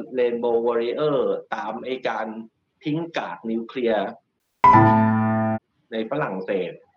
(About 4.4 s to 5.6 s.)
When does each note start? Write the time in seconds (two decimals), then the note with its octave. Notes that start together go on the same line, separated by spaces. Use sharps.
4.64 B5
4.73 A2 A5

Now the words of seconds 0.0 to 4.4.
Rainbow Warrior ตามไอการทิ้งกากนิวเคลียร์